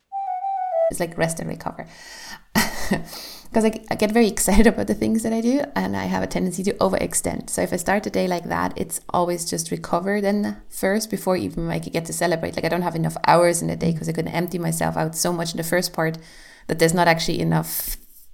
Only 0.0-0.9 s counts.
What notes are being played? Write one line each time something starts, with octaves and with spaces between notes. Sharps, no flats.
G5
F#5
G5
F#5
E5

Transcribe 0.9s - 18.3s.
it's like rest and recover, because I, I get very excited about the things that I do, and I have a tendency to overextend. So if I start the day like that, it's always just recover then first before even I could get to celebrate. Like I don't have enough hours in the day because I couldn't empty myself out so much in the first part that there's not actually enough,